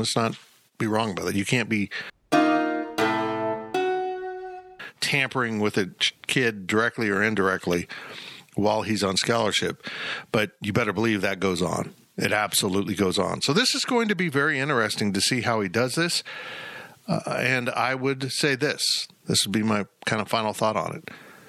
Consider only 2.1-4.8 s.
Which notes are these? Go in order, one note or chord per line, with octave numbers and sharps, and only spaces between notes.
A#3 D#4 F4
A2 C3 A3
F#4